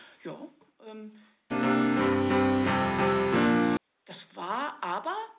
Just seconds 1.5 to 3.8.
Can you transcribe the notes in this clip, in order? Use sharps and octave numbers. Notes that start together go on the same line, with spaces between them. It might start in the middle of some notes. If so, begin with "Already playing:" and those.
Already playing: C3 A#3 D4
C3 A#3 D4
G2 G3 C4
G2 G3 C4
F2 C3 G3 C4
F2 C3 G3 C4
A#2 F3 A#3 D4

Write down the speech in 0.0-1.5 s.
ja, ähm,